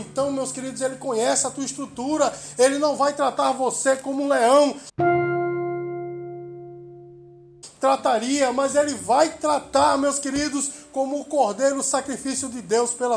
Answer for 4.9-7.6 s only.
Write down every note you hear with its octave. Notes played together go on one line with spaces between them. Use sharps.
C#3 F4 F5